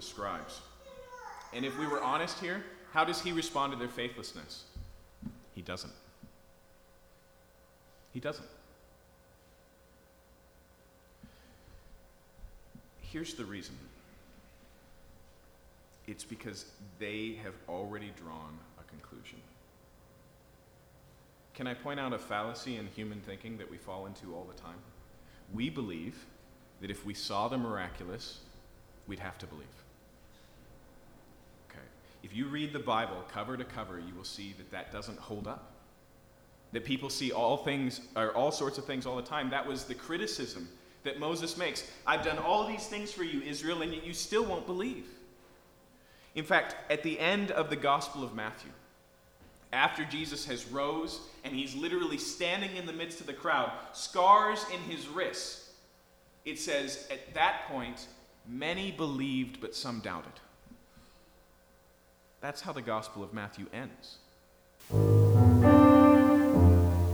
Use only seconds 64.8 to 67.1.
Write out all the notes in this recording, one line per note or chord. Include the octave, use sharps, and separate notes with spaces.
G#1 A2
F2 B2
C4 D4
F2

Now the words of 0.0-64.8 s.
scribes. And if we were honest here, how does he respond to their faithlessness? He doesn't. He doesn't. Here's the reason it's because they have already drawn a conclusion. Can I point out a fallacy in human thinking that we fall into all the time? We believe that if we saw the miraculous, we'd have to believe. Okay. If you read the Bible cover to cover, you will see that that doesn't hold up. That people see all things, or all sorts of things all the time. That was the criticism that Moses makes. I've done all these things for you, Israel, and yet you still won't believe. In fact, at the end of the Gospel of Matthew, after Jesus has rose and he's literally standing in the midst of the crowd, scars in his wrists, it says, at that point, many believed, but some doubted. That's how the Gospel of Matthew ends